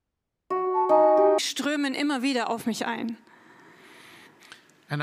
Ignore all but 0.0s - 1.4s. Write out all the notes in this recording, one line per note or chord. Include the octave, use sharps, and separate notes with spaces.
F#4
A5
D#4 G#5
G4